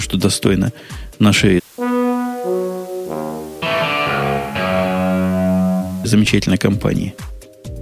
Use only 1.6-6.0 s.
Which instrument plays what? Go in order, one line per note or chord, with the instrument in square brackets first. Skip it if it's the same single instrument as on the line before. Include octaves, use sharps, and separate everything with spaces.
[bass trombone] B3
F#3
D#2
[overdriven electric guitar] E3 A3
D3
C#2
F#2